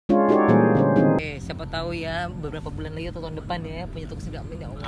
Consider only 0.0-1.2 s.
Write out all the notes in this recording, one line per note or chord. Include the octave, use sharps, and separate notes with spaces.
G#3 C#4 D4 F4 C#5
D#4 F#4 G4 A4 C#5 D5
A#2 E3 G3 A#3 G#4 C5
D3 C#4 C5
D#3 E3 C4 D4 D#4 G#4